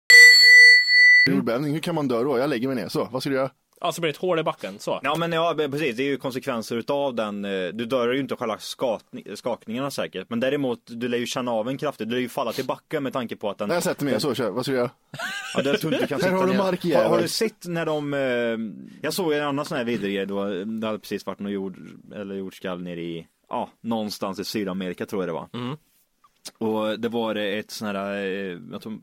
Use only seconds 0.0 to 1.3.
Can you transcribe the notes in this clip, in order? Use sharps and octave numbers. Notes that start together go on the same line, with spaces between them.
B6